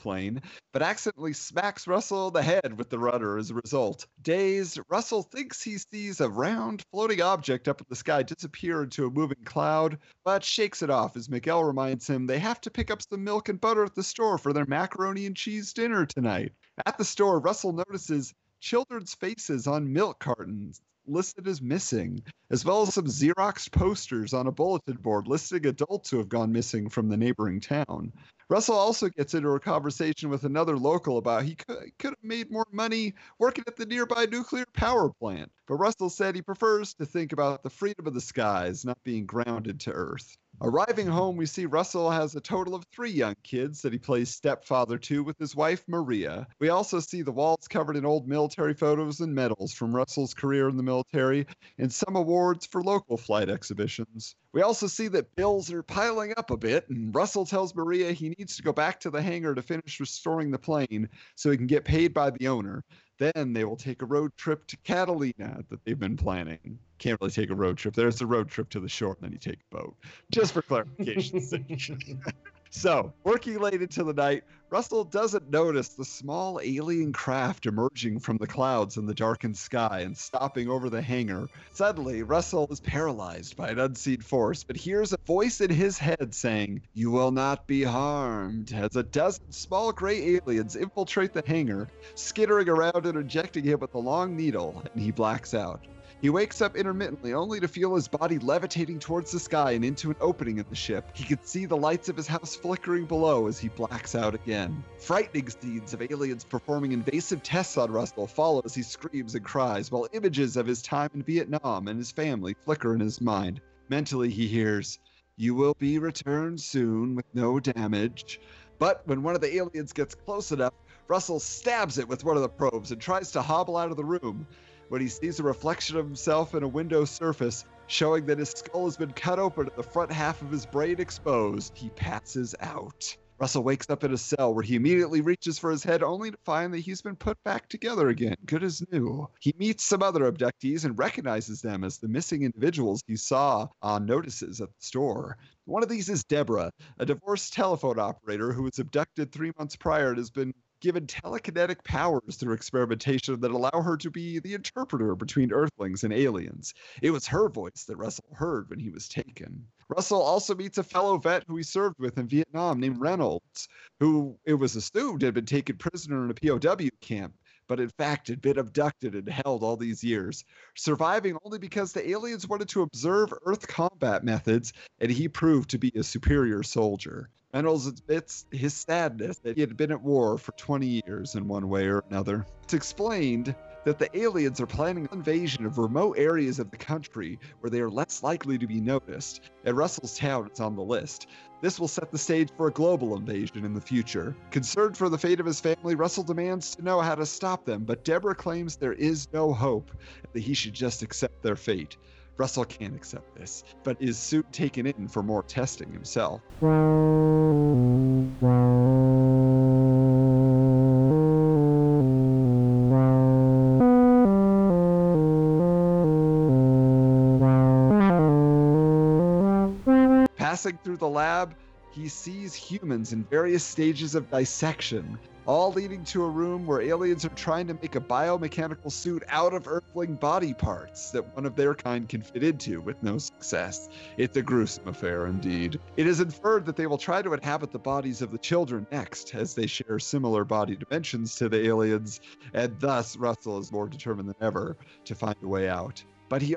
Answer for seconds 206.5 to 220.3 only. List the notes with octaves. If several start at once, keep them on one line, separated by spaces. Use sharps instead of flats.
D#3
D3
B2
C3
B2
C3
D#3
D3
C3
B2
C3
B3
G3
F3
D#3
F3
D#3
C3
C3
G#3
G3
F3
D#3
D3
D#3
F3
G3
C4
C4